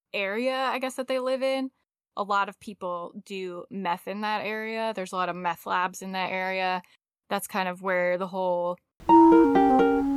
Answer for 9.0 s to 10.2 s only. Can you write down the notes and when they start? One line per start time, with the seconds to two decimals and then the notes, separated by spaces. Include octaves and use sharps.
9.09 E4 A#5
9.32 A#4
9.44 C#4
9.55 G4
9.70 C4
9.79 C#4 A#4